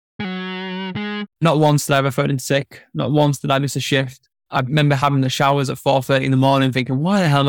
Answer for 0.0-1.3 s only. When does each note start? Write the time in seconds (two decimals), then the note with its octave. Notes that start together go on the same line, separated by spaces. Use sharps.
0.20 G#3
0.24 F#3
0.96 G#3